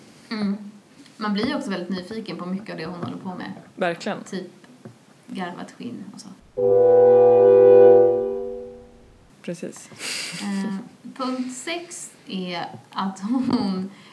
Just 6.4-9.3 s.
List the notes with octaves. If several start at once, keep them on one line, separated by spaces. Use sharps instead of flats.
A#2 G4 B4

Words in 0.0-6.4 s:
Mm. Man blir ju också väldigt nyfiken på mycket av det hon håller på med. verkligen, Typ garvat skinn och så.